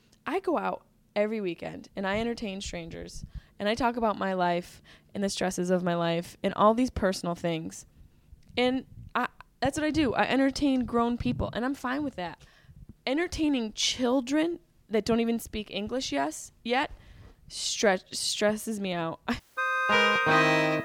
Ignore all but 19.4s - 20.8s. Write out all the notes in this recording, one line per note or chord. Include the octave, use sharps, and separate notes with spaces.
C5 D#6
G#3 A#4 B4
D#3 C4 D#4 E4 D#5